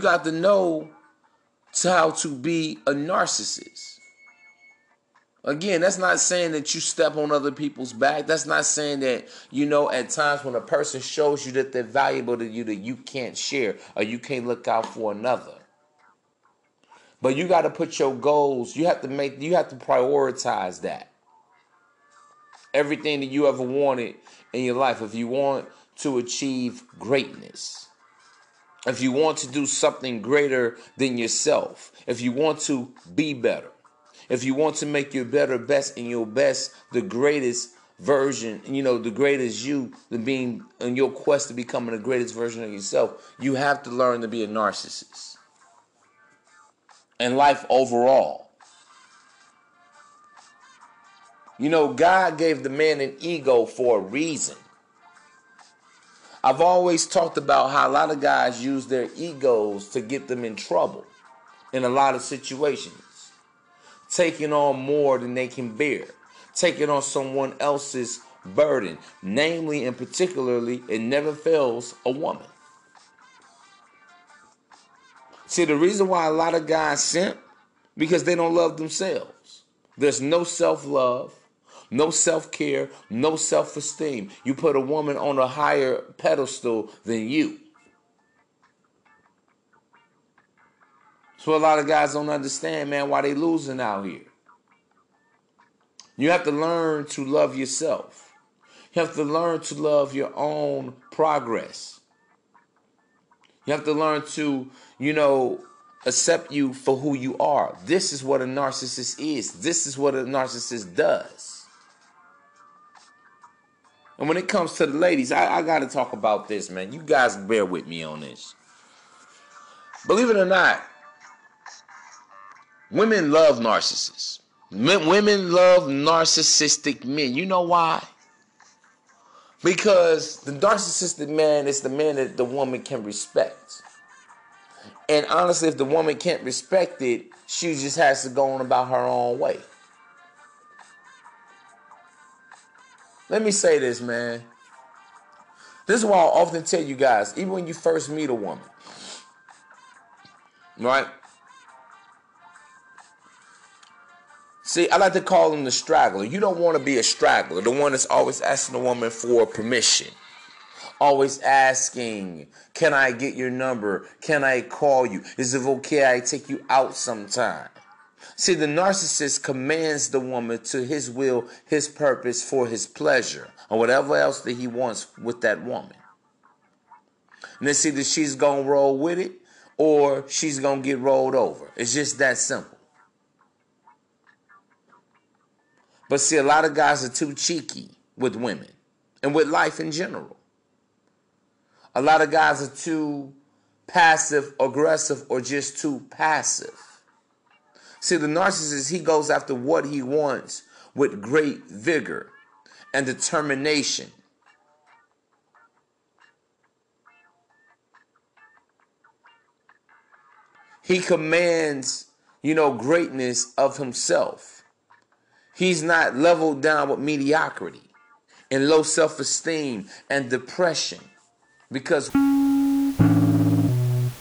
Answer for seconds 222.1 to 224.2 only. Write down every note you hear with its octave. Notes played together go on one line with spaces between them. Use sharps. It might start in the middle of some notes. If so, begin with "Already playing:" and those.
C#4
A2 E3 C#4 D4
B2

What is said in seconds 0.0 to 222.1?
got to know how to be a narcissist. Again, that's not saying that you step on other people's back. That's not saying that, you know, at times when a person shows you that they're valuable to you, that you can't share or you can't look out for another. But you got to put your goals, you have to make, you have to prioritize that. Everything that you ever wanted in your life, if you want to achieve greatness if you want to do something greater than yourself, if you want to be better, if you want to make your better best and your best the greatest version, you know, the greatest you, the being in your quest to becoming the greatest version of yourself, you have to learn to be a narcissist. And life overall. You know, God gave the man an ego for a reason. I've always talked about how a lot of guys use their egos to get them in trouble in a lot of situations. Taking on more than they can bear, taking on someone else's burden, namely and particularly, it never fails a woman. See, the reason why a lot of guys simp because they don't love themselves. There's no self love no self care, no self esteem. You put a woman on a higher pedestal than you. So a lot of guys don't understand, man, why they losing out here. You have to learn to love yourself. You have to learn to love your own progress. You have to learn to, you know, accept you for who you are. This is what a narcissist is. This is what a narcissist does. And when it comes to the ladies, I, I got to talk about this, man. You guys bear with me on this. Believe it or not, women love narcissists. Women love narcissistic men. You know why? Because the narcissistic man is the man that the woman can respect. And honestly, if the woman can't respect it, she just has to go on about her own way. Let me say this, man. This is why I often tell you guys, even when you first meet a woman, right? See, I like to call them the straggler. You don't want to be a straggler, the one that's always asking the woman for permission. Always asking, can I get your number? Can I call you? Is it okay I take you out sometime? See, the narcissist commands the woman to his will, his purpose, for his pleasure, or whatever else that he wants with that woman. And see that she's gonna roll with it or she's gonna get rolled over. It's just that simple. But see, a lot of guys are too cheeky with women and with life in general. A lot of guys are too passive, aggressive, or just too passive. See, the narcissist, he goes after what he wants with great vigor and determination. He commands, you know, greatness of himself. He's not leveled down with mediocrity and low self esteem and depression. Because